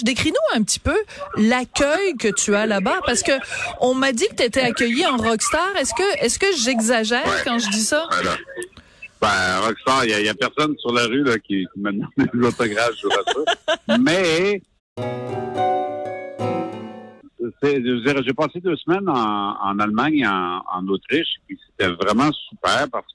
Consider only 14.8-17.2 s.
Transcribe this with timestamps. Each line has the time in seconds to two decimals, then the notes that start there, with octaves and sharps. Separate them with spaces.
14.97 B2 C#4
15.29 D#2 F#4 G4
15.55 D4 F#4 C5 F#5
16.05 C#5
16.39 E3 F#3 A3 B3 C4 F#4
16.72 A3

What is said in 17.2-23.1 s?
j'ai passé deux semaines en, en Allemagne en, en Autriche, puis c'était vraiment super parce